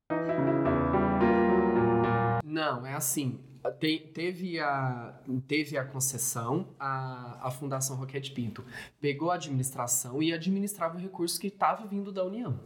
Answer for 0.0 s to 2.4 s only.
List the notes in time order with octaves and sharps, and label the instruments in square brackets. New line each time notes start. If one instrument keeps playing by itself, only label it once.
[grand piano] E3 D#4
E4
C#3
E4
E2 E4
G3
A#3 F4
F#3
A#2
A#2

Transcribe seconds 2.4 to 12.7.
Não, é assim. Te- teve, a, teve a concessão, a, a Fundação Roquete Pinto pegou a administração e administrava o recurso que estava vindo da União.